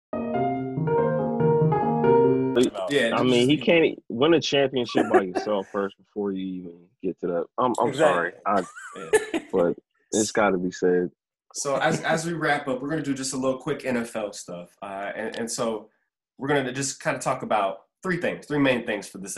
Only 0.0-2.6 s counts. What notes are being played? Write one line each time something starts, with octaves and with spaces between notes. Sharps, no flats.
A#3 D#5
C3 F5
C3
D#3
A#4
A#3 C5
A#3 G#4
D#3 A#4
D#3
G#4
A#3
C3 A#4
C3